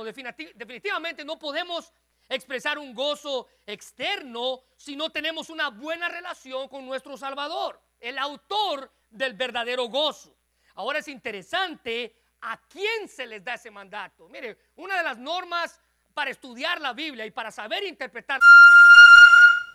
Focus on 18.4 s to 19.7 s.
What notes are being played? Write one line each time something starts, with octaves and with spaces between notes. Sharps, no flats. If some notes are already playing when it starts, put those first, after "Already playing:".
F6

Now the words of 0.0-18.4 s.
Definitivamente no podemos expresar un gozo externo si no tenemos una buena relación con nuestro Salvador, el autor del verdadero gozo. Ahora es interesante a quién se les da ese mandato. Mire, una de las normas para estudiar la Biblia y para saber interpretar